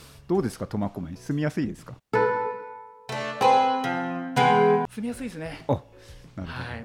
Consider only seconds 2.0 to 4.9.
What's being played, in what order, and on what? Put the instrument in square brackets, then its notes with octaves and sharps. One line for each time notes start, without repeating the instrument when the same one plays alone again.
[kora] A4 B4
[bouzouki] A3 D4
[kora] C4 [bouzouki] G#4 B4
[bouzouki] F3
[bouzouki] E3 G#3 G5 [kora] B3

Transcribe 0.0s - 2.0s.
どうですか苫小牧？住みやすいですか？